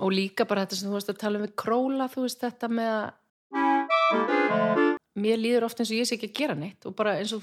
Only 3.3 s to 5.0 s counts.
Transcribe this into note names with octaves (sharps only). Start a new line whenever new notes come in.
C#4 E4 G4
E5 D6
G#3 A#3 E4 G4 A4
C#4 D4 F4 G#4 B4 C5
D3 F3 G#3 A3
D4 F4 A4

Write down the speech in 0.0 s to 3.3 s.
Og líka bara þetta sem þú veist að tala um við króla, þú veist þetta með að